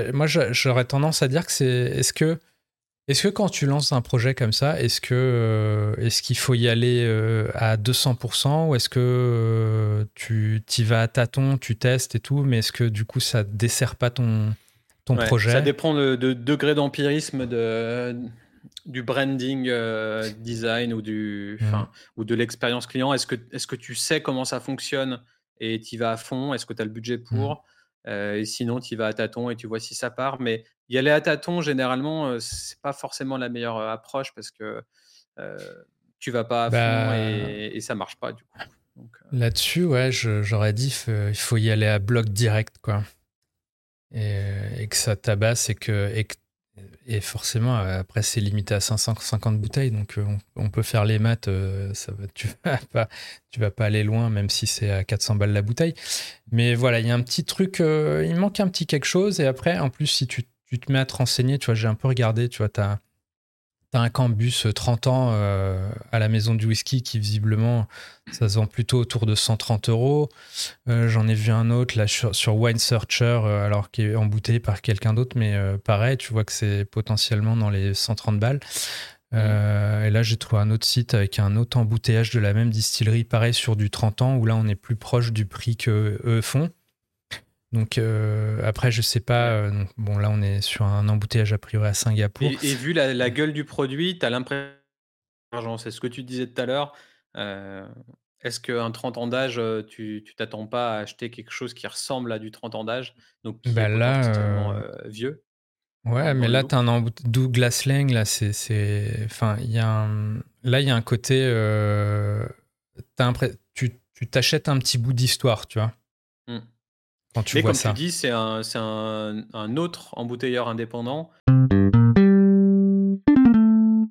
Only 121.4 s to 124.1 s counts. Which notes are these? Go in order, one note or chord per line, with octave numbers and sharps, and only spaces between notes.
C3
G2
A#2
G3
D4
C4
A#3
A3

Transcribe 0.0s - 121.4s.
moi, j'aurais tendance à dire que c'est. Est-ce que, est-ce que quand tu lances un projet comme ça, est-ce que euh, est-ce qu'il faut y aller euh, à 200% ou est-ce que euh, tu y vas à tâtons, tu testes et tout, mais est-ce que du coup ça dessert pas ton ton projet? Ça dépend de, degré d'empirisme de du branding design ou du mmh. ou de l'expérience client. Est-ce que est-ce que tu sais comment ça fonctionne et tu y vas à fond? Est-ce que tu as le budget pour? Mmh. Euh, et sinon, tu vas à tâtons et tu vois si ça part. Mais y aller à tâtons, généralement, euh, c'est pas forcément la meilleure euh, approche parce que tu vas pas à fond bah et, ça marche pas du coup. Là-dessus, ouais, j'aurais dit il faut y aller à bloc direct, quoi. Et, que ça tabasse et que, et forcément, après, c'est limité à 550 bouteilles, donc on, peut faire les maths. ça va, tu vas pas, tu vas pas aller loin, même si c'est à 400 balles la bouteille. Mais voilà, il y a un petit truc, il manque un petit quelque chose. Et après, en plus, si tu, tu te mets à te renseigner, tu vois, j'ai un peu regardé, tu vois, as T'as un Cambus 30 ans euh, à la maison du whisky qui visiblement ça se vend plutôt autour de 130 euros. Euh, j'en ai vu un autre là sur, Wine Searcher euh, alors qui est embouteillé par quelqu'un d'autre, mais pareil, tu vois que c'est potentiellement dans les 130 balles. et là, j'ai trouvé un autre site avec un autre embouteillage de la même distillerie, pareil sur du 30 ans, où là, on est plus proche du prix que eux font. Donc euh, après, je sais pas. Euh, bon, là, on est sur un embouteillage a priori à Singapour. Et, vu la, gueule du produit, tu as l'impression. C'est ce que tu disais tout à l'heure. Euh, est-ce qu'un 30 ans d'âge, tu t'attends pas à acheter quelque chose qui ressemble à du 30 ans d'âge Donc, qui bah est là, vieux? Ouais, mais là, tu as un Douglas Lang. Là, c'est. Enfin, il y a un... Là, il y a un côté. Tu t'achètes un petit bout d'histoire, tu vois. Mmh. Mais comme tu dis, c'est un, un, un, autre embouteilleur indépendant